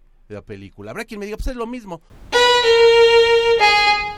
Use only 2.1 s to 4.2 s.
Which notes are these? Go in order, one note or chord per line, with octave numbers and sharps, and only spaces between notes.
B4
A#4
G#4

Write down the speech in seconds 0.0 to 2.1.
de la película. Habrá quien me diga, pues es lo mismo.